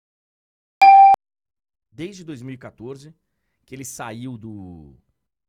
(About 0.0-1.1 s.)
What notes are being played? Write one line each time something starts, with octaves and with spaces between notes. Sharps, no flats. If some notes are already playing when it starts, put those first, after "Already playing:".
G5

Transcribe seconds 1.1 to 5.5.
Desde 2014 que ele saiu do